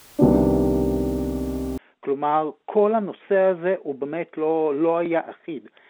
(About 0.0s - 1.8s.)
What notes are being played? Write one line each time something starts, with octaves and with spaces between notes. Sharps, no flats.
C2 C3 D#3 B3 D4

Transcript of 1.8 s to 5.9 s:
כלומר, כל הנושא הזה הוא באמת לא, לא היה אחיד.